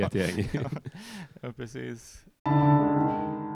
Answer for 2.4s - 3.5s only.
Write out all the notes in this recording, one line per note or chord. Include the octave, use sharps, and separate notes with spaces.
D3 A5 B5
D3
G#3
D#3